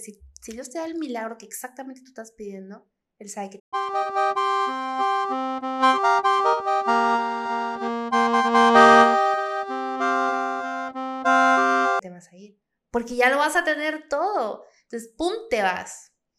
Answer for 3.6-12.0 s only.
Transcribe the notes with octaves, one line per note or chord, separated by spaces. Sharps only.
G4 G5 C6
D#5 G5
G4
D#5 G5
G4 G5 C6
C4
G4
C4
C4
G5 C6
G4
F5 A#5
G4 G5 C6
A#4 D#5
G4
D#5 G5
A#3 F5 A#5
G4
A#3
A#3
A#3 G5 C6
G5 C6
A#3
G5 C6
G4 D#5 G5
G4
G4
C4
G4 C5 F5
C4
C4
C4
C4 C5 F5
G4